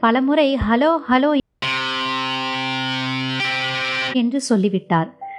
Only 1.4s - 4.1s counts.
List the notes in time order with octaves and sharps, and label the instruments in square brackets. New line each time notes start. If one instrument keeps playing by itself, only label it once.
[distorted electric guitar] C3
C4 G4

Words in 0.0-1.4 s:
பலமுறை ஹலோ ஹலோ